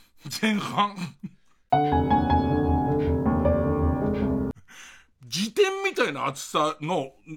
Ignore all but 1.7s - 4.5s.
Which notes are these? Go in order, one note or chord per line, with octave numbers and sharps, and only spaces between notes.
D3 F#5
F1 G#5
D#2 G#5
F1 G#5
D3
F1
D3
F1
D#2
F1 D5
D3
F1
G#3
C2